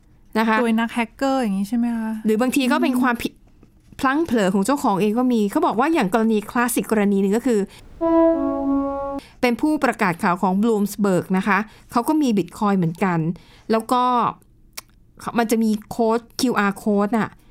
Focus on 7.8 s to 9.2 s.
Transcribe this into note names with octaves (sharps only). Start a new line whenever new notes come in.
E4
C#4
C#4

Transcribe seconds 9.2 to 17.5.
เป็นผู้ประกาศข่าวของ Bloomsburg นะคะ เขาก็มีบิตคอยเหมือนกันแล้วก็ มันจะมีโค้ด QR code น่ะ